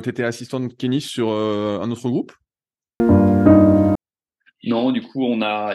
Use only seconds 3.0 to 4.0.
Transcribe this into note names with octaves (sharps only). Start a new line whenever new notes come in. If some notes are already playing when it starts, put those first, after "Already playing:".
Already playing: A#3 F4
G2
G2 D#4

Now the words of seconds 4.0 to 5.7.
Non, du coup, on a